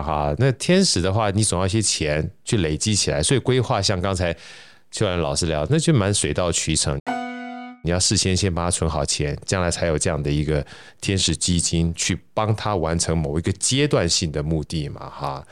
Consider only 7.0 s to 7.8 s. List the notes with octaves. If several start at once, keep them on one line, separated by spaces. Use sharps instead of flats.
B3 F5 F#5